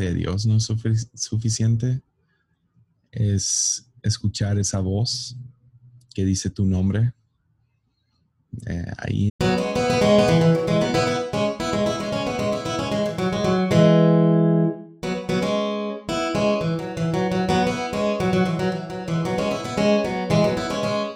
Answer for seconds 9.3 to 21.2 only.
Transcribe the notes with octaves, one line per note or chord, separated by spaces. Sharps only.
F#3 B3
G#3 C#4
B3 E4
B3
G#3 C#4
B3
E3 G#3
E3
F#3
E3 G#3
F#3 B3
B3 E4
B3 E4
G#3 C#4
B3 E4
G#3 C#4
B3 E4
G#3 C#4
G#3 C#4
B3 E4
G#3 C#4
B3 E4
B3 E4
G#3 C#4
E3 G#3
E3
F#3
G#3
F#3
E3 G#3
F#3 B3
F#3 B3
G#3 C#4
B3 E4
G#3 C#4
E3
F#3
E3
F#3
F#3
F#3 B3
B3 E4
G#3 C#4
F#3 B3
F#3
E3 G#3
F#3
E3
F#3
E3 G#3
F#3 B3
G#3 C#4
B3 E4
B3 E4
G#3 C#4
F#3 B3
E3 G#3
F#3 B3
B3 E4
G#3 C#4
G#3 C#4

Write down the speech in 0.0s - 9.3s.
de Dios no es suficiente. Es escuchar esa voz que dice tu nombre. Eh, ahí